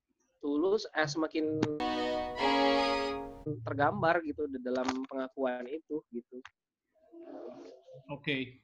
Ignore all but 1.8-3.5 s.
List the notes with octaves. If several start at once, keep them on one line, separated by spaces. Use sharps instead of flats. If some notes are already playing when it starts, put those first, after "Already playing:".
Already playing: B3 D#4 F#4
D#5
A#3 C#4 G#4 B5
D#6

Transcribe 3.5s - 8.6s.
tergambar gitu di dalam pengakuan itu gitu. Oke, okay,